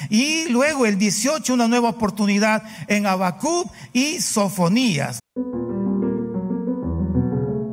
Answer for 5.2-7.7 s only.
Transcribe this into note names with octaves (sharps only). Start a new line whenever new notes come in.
B3
A#2
G3
A#2
A#3
A#3
F#3
A#3
B3
E2
F#3
B2
C#3
A3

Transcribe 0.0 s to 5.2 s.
Y luego el 18, una nueva oportunidad en Abacub y Sofonías.